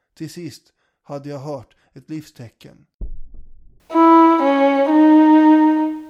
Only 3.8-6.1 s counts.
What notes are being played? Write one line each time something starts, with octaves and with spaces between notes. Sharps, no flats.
E4
C#4
D#4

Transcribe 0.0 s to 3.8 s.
Till sist hade jag hört ett livstecken.